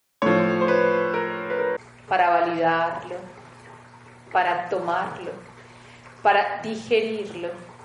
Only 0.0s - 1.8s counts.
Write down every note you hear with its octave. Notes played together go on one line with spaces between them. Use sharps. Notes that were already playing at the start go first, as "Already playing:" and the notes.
A2 F3 C#5
C5
B4
A#4
B4
A#4